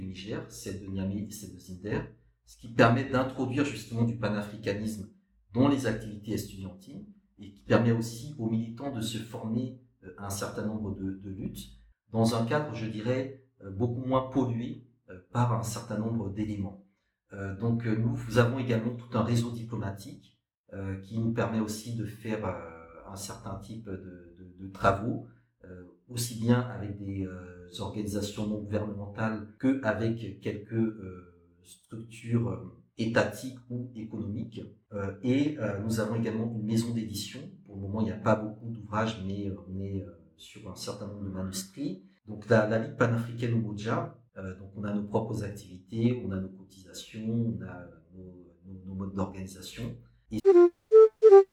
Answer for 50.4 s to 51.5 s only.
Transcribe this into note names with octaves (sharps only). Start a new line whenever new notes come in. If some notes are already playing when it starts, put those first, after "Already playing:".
G4
F4
A4
A4
G4